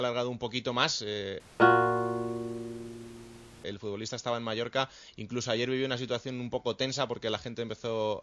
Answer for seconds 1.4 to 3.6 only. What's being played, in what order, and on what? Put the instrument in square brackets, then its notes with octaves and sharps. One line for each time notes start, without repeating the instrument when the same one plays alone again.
[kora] A#2 F4 F#4